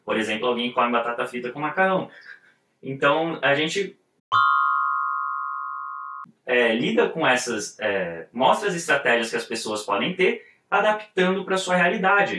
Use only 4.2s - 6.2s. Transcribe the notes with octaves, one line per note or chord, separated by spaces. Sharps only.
C6 C#6 D#6 F6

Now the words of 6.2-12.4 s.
é, lida com essas, é, mostra as estratégias que as pessoas podem ter, adaptando para sua realidade.